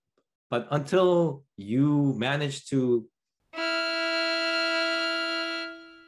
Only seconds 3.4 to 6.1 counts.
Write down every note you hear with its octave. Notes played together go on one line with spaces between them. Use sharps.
E4 F6